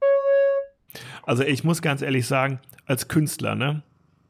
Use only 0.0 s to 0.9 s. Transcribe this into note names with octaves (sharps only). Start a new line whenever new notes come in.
C#5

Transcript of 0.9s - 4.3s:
Also ich muss ganz ehrlich sagen, als Künstler, ne?